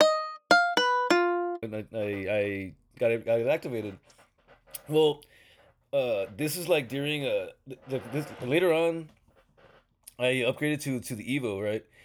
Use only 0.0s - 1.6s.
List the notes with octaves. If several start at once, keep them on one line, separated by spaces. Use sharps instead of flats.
D#5
F5
B4
F4